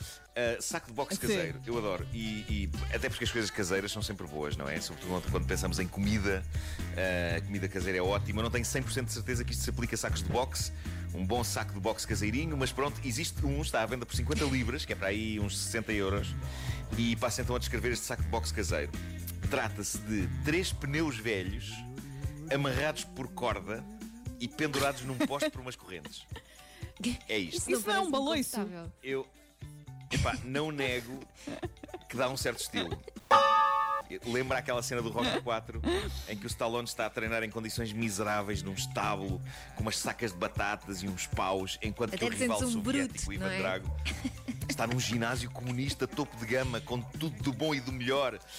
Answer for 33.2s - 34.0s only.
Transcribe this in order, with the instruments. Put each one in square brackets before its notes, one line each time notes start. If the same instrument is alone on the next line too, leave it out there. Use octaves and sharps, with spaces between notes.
[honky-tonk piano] C#5 A5 D6 D#6 F#7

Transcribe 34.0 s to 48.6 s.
Lembra aquela cena do Rocky 4 em que o Stallone está a treinar em condições miseráveis num estábulo com umas sacas de batatas e uns paus, enquanto Até que o rival um soviético, bruto, Ivan é? Drago, está num ginásio comunista topo de gama, com tudo do bom e do melhor,